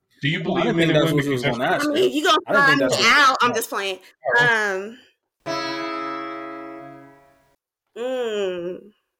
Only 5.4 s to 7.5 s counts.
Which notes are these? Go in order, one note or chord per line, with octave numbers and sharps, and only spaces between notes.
C#3 E4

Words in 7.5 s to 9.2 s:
mm,